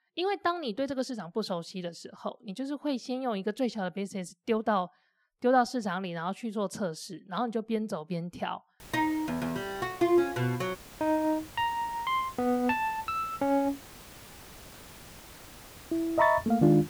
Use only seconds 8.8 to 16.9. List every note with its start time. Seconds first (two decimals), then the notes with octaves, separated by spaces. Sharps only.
8.94 D#4
9.28 E2
9.42 E2
9.56 G3
9.82 F#4
10.01 F4
10.18 C#4
10.36 B2
10.60 F#3
11.01 D#4
11.57 A#5
12.07 C6
12.38 B3
12.69 A5
13.08 E6
13.41 C#4
15.91 E4
16.18 D#5 E5 A#5 B5 C#6 A6
16.46 A3 A#3 F5
16.61 D#3 G#3 D4 F4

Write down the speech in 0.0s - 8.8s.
因为当你对这个市场不熟悉的时候，你就是会先用一个最小的 business 丢到 丢到市场里，然后去做测试，然后你就边走边跳，